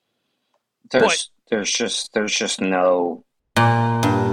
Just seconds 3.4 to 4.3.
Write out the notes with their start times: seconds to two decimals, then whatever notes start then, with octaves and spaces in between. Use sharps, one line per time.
3.56 A#2
4.03 G2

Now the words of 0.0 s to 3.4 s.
There's But- there's just there's just no